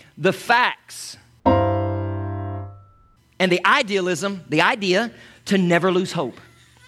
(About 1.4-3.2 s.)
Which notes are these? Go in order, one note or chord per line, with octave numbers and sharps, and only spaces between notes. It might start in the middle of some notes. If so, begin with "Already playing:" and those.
G2 E4 C5 F5 A#5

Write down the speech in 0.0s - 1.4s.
the facts